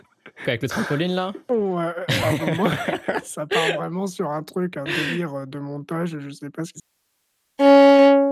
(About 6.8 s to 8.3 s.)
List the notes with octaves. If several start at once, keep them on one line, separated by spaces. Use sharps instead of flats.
C#4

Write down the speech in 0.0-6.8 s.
Avec le trampoline, là? Ouais, à un moment, ça part vraiment sur un truc, un délire de montage, je sais pas ce qui